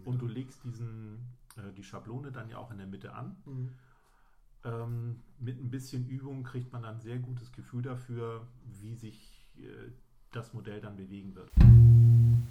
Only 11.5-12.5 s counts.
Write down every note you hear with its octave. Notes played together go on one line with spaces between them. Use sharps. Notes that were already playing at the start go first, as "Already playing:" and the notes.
D2 A#2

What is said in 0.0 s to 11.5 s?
Und du legst diesen, äh, die Schablone dann ja auch in der Mitte an. Mhm. Ähm, mit ein bisschen Übung kriegt man dann ein sehr gutes Gefühl dafür, wie sich äh, das Modell dann bewegen wird.